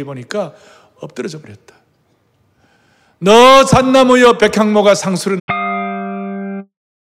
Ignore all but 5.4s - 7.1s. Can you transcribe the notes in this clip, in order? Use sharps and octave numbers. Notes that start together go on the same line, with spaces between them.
G3 F5 D#6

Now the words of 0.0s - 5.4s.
보니까 엎드려져 버렸다. 너 잣나무여 백향모가 상수를